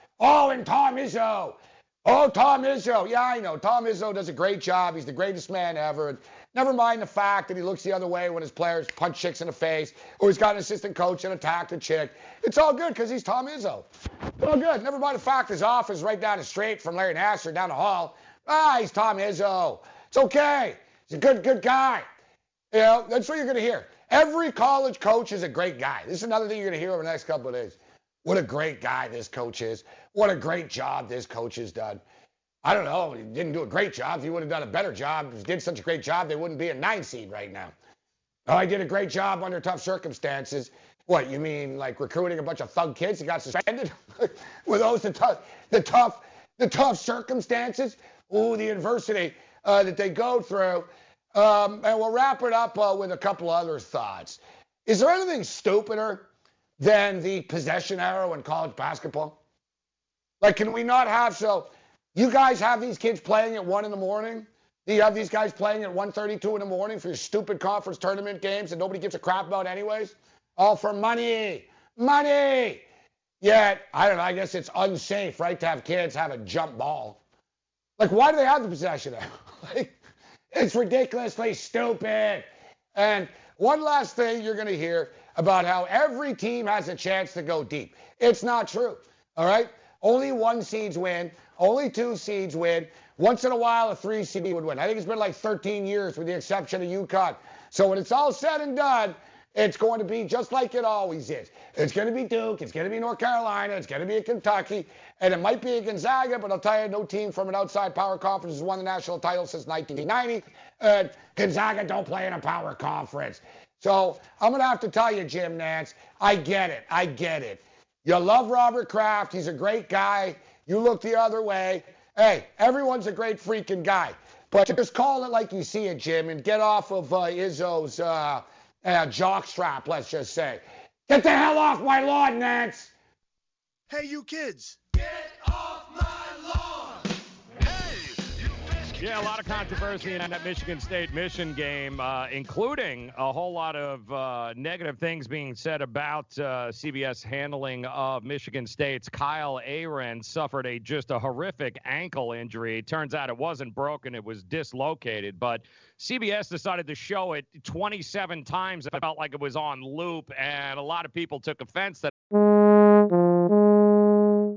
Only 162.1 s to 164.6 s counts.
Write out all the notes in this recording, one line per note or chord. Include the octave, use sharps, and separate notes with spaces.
G#3
F3
G#3